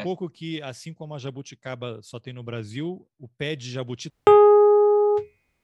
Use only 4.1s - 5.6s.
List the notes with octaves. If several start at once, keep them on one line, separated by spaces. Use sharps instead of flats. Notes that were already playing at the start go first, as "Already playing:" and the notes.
G#4